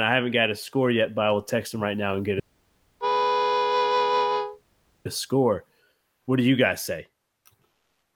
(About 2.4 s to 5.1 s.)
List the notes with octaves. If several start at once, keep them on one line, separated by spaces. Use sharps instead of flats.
G#4 B4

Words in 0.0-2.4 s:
I haven't got a score yet, but I will text him right now and get